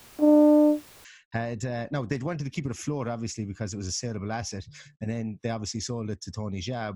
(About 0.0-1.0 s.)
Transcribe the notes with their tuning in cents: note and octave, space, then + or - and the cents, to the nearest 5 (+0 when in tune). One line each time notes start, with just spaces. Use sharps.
D4 +35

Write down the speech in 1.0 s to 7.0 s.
had uh, no, they'd wanted to keep it afloat, obviously, because it was a saleable asset, and then they obviously sold it to Tony Xia.